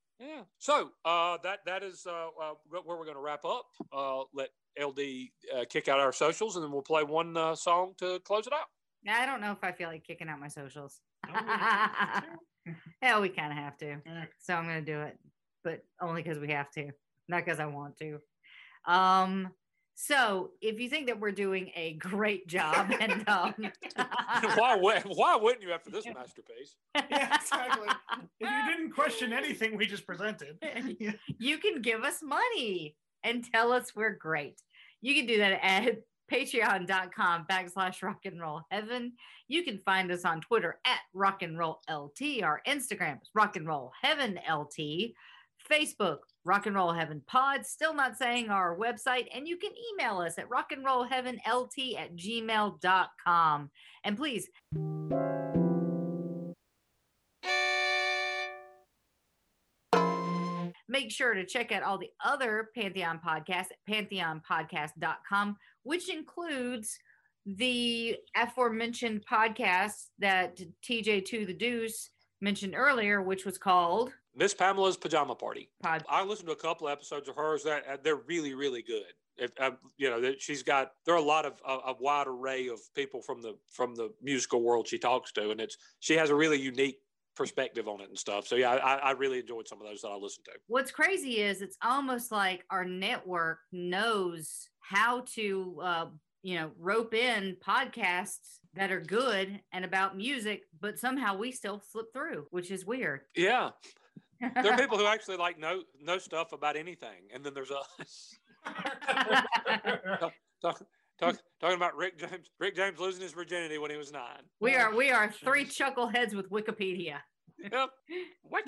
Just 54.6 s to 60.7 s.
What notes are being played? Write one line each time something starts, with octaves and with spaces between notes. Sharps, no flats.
D#3 G4
C#4 F#4 C5 C#5 E5 F5
F3 C4 E4 G4 B4
F#4 D5
C#3 F3 E4 A#4 D#5 C6